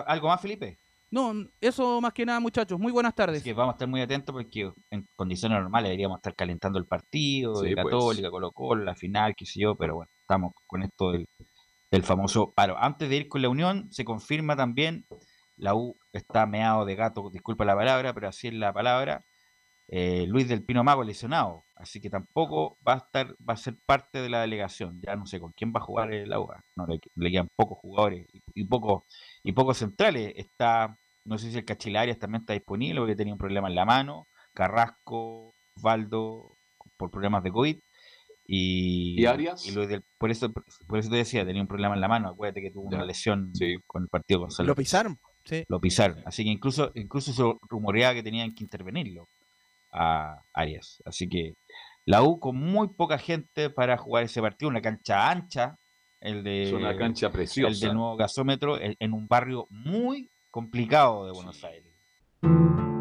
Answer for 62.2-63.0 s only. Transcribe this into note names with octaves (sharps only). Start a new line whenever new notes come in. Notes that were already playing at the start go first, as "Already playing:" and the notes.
F2 D3 E3 A3
D3 A3